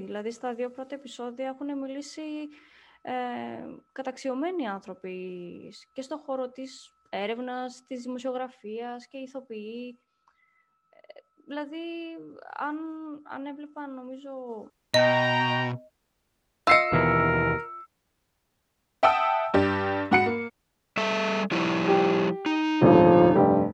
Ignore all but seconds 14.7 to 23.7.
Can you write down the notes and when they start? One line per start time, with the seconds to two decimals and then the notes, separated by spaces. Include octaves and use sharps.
14.94 B2 D#5 G5 A#5
16.67 F4 D#5 E6 C7 C#7
16.92 D#2 B2 E3 A#4
19.03 E5 F#5 G5 A5 D#6 E6
19.54 G2 G4 D5
20.11 G#2 F#4 F#5 B5 C#7
20.26 A#3
20.97 G3 A4 E5
21.51 F3 G3 E4
21.88 G4
22.46 D#4
22.82 D#1 G#1 D2 F3
23.35 F1 G2 G4